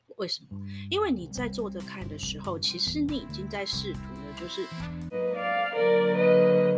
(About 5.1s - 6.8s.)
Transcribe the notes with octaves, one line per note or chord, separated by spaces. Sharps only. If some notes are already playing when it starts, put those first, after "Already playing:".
Already playing: G#2 F#3 A#3 D#4 B4 D#5
D5 F5
D3 F#3 A#3 A#4 D5
B4 D#5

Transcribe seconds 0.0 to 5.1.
为什么？因为你在坐着看的时候，其实你已经在试图的，就是